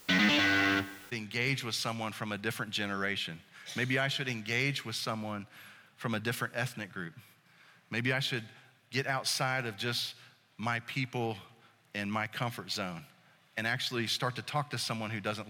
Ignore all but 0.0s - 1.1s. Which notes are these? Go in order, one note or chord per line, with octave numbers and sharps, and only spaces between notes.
F#2
G#2
D3
G2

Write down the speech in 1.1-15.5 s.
engage with someone from a different generation. Maybe I should engage with someone from a different ethnic group. Maybe I should get outside of just my people in my comfort zone and actually start to talk to someone who doesn't